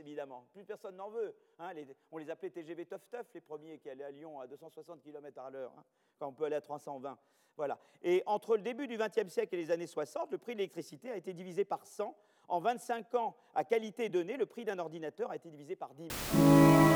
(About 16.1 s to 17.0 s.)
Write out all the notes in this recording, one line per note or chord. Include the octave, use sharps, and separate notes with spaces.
D#3 G#3 C#4 E4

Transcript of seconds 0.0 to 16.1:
évidemment. Plus personne n'en veut. Hein. on les appelait TGV Tough Tough, les premiers qui allaient à Lyon à 260 km à l'heure, hein, quand on peut aller à 320. Voilà. Et entre le début du XXe siècle et les années 60, le prix de l'électricité a été divisé par 100. En 25 ans, à qualité donnée, le prix d'un ordinateur a été divisé par 10